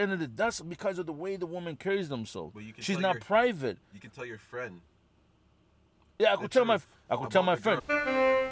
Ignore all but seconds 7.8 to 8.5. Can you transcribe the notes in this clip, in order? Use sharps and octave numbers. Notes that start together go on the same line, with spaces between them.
D4
C4